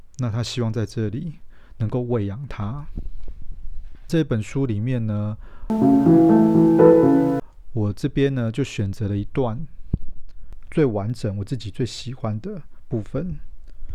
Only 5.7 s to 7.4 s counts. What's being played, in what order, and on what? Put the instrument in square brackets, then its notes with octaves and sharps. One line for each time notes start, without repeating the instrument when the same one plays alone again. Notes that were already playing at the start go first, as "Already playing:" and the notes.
Already playing: [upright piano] A3
C#3
E3
A3
E3
E3 A4 B4
C#3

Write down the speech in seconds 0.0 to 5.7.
那他希望在这里能够喂养他。这本书里面呢，